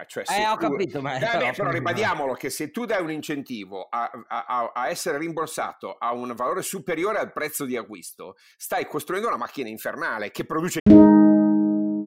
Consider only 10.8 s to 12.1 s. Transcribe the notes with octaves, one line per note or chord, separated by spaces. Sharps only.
G#3 D#4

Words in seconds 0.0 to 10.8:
Cioè, eh, ho tu... capito, ma... Eh, però, però ribadiamolo che se tu dai un incentivo a, a, a, essere rimborsato a un valore superiore al prezzo di acquisto, stai costruendo una macchina infernale che produce